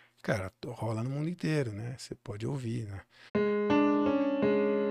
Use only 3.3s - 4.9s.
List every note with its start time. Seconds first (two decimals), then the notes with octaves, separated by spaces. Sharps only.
3.35 G#3
3.70 D4
4.06 C#4
4.42 G#3